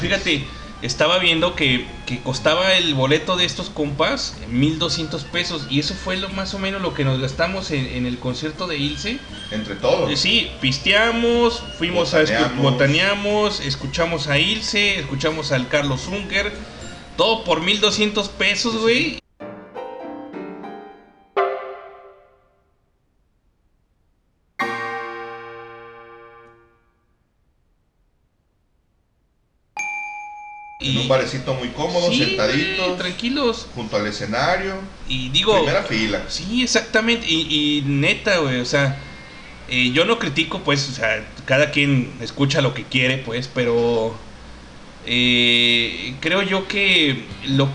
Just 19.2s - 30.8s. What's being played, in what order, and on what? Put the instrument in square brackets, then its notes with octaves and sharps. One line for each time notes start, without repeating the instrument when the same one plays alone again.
[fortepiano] B1 G#2 D5
A4 B4 C5 G5 A#5
G2 A#2 C4 E4 G5
D#3 F#3 G3 A3 D4
G#3 A#3 G5
[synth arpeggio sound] G4 C5 D5 E5 F5
[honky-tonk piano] A#2 G5 C#6 A#6 C7
[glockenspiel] G#5 D7